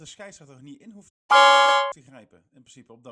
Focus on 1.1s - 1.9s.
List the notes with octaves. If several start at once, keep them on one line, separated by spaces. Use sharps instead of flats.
C#5 G#5 C6 D6 F6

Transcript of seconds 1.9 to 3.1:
te grijpen. In principe op dat